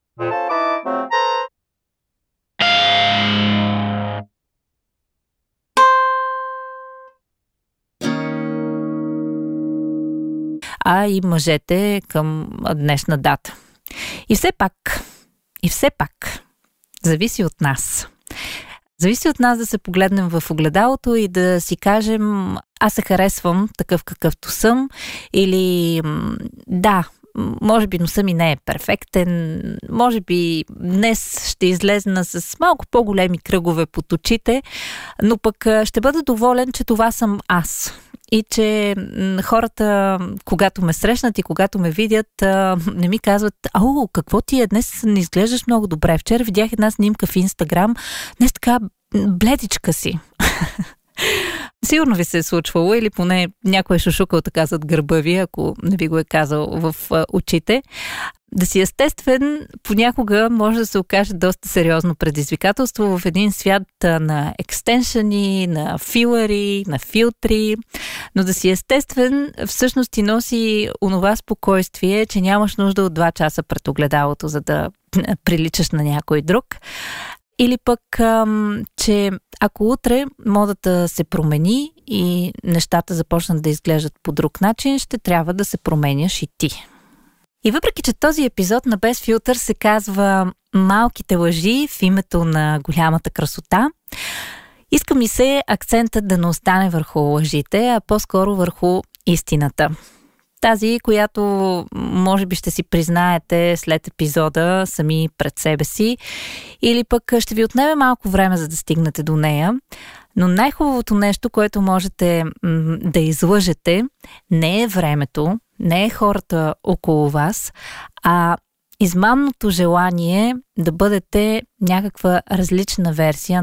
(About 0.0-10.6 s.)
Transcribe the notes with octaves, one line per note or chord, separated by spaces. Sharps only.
F2 A#2
C#4 F4 A4 C5 A5
D#4 E4 B4 D#5 A5 D6
C#3 F3 F#3 A3 C4
A4 B4 C5 A#5
G#2 F5
C5
D#3 A#3 C#4 D#4 C#5